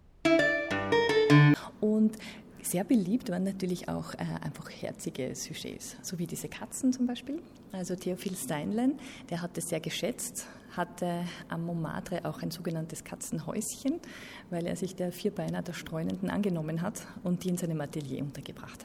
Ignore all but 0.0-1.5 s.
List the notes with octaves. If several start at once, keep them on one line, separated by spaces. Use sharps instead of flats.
E4
D5
G2
A#4
A4
D3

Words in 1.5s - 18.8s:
Und sehr beliebt waren natürlich auch äh, einfach herzige Sujets, so wie diese Katzen zum Beispiel. Also Theophil Steinlein, der hat es sehr geschätzt, hatte am Montmartre auch ein sogenanntes Katzenhäuschen, weil er sich der Vierbeiner der Streunenden angenommen hat und die in seinem Atelier untergebracht